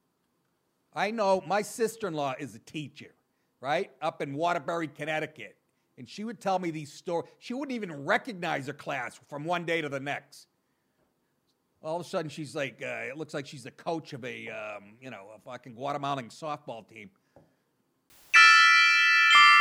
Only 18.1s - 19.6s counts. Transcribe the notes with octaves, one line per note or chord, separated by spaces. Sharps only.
E6 F6 A6 B6 D7 E7
D6 C7 G7